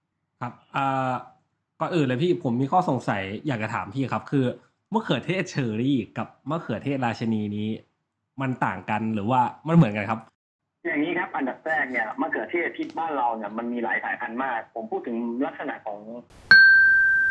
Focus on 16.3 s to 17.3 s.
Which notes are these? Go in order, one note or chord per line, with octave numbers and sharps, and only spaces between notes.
G6